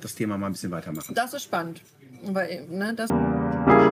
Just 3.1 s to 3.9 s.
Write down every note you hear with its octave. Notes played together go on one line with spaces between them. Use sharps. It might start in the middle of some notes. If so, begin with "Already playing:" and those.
Already playing: E2 C#3 E3 G3 A#3
C#3 G3 A#3 E4 G#4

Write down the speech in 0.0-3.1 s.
das Thema mal ein bisschen weitermachen. Das ist spannend. Weil, ne, das